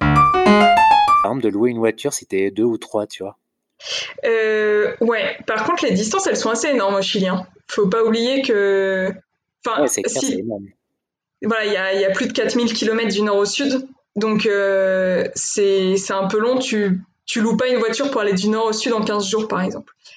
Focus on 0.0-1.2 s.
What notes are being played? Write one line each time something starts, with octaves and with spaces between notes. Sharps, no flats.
D2
D6
F#4
G#3
F5
A5
G#5
D6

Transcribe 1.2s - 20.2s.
exemple, de louer une voiture si t'es deux ou trois, tu vois? Euh, Ouais. Par contre, les distances, elles sont assez énormes au Chili. Hein. Faut pas oublier que. Enfin, c'est si... Voilà, il y a, y a, plus de 4000 km du nord au sud. Donc, euh, c'est un peu long. Tu, tu loues pas une voiture pour aller du nord au sud en 15 jours, par exemple.